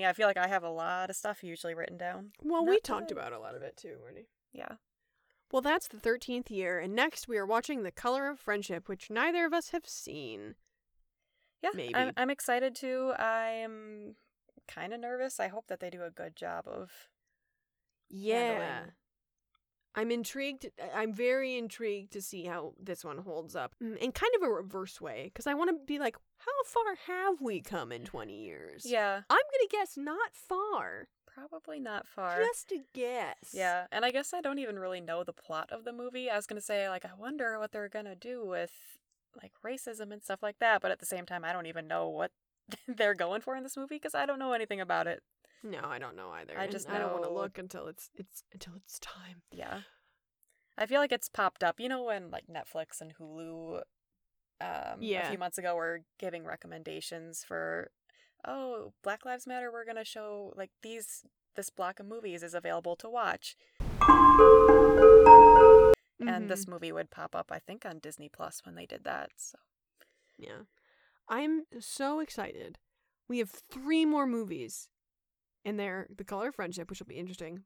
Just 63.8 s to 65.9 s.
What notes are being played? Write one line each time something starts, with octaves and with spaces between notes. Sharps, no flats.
D6
D4 C6
A4 C5
D4
A4 C5
D4 A#5
A4 C5